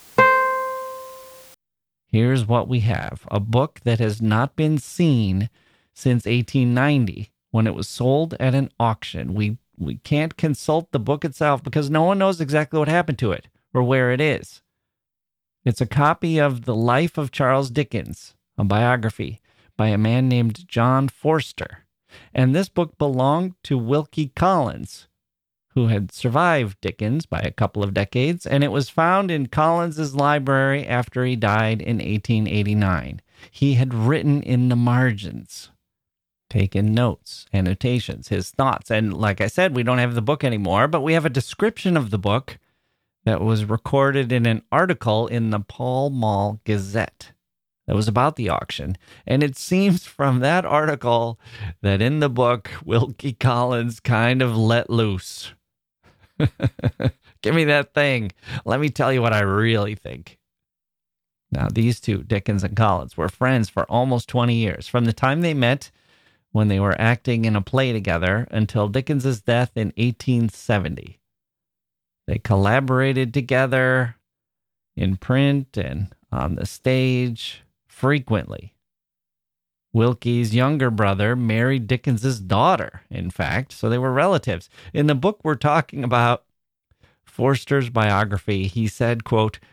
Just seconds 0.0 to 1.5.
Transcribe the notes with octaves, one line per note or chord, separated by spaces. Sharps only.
C5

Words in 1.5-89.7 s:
Here's what we have a book that has not been seen since 1890 when it was sold at an auction. We we can't consult the book itself because no one knows exactly what happened to it where it is. It's a copy of The Life of Charles Dickens, a biography by a man named John Forster. And this book belonged to Wilkie Collins, who had survived Dickens by a couple of decades, and it was found in Collins's library after he died in 1889. He had written in the margins, taken notes, annotations, his thoughts. And like I said, we don't have the book anymore, but we have a description of the book that was recorded in an article in the Pall Mall Gazette that was about the auction. And it seems from that article that in the book, Wilkie Collins kind of let loose. Give me that thing. Let me tell you what I really think. Now, these two, Dickens and Collins, were friends for almost 20 years, from the time they met when they were acting in a play together until Dickens's death in 1870. They collaborated together in print and on the stage frequently. Wilkie's younger brother married Dickens's daughter, in fact, so they were relatives. In the book we're talking about, Forster's biography, he said, quote,